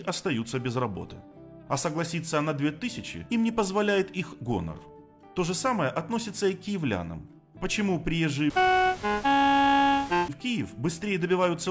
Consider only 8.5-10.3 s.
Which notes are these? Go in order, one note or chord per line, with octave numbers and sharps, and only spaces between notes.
F#4
G#3
C#4
F3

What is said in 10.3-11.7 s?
в Киев быстрее добиваются